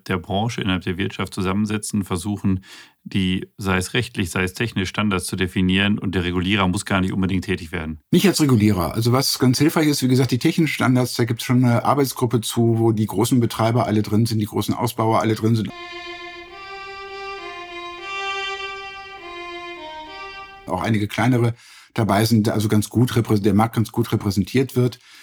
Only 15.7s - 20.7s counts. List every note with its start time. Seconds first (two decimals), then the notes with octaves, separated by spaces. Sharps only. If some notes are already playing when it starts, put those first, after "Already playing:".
Already playing: F4
16.50 G4
17.10 G4
17.40 F4
17.70 F4
18.00 G4
18.59 G4
19.19 F4
19.79 D#4
20.09 G4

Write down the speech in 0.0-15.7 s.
der Branche, innerhalb der Wirtschaft zusammensetzen, versuchen, die, sei es rechtlich, sei es technisch, Standards zu definieren und der Regulierer muss gar nicht unbedingt tätig werden. Nicht als Regulierer. Also was ganz hilfreich ist, wie gesagt, die technischen Standards, da gibt es schon eine Arbeitsgruppe zu, wo die großen Betreiber alle drin sind, die großen Ausbauer alle drin sind,